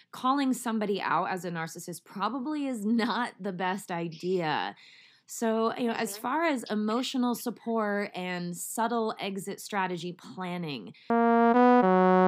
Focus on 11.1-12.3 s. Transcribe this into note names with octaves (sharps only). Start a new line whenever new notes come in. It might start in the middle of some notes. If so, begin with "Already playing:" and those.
Already playing: A#3
B3
F#3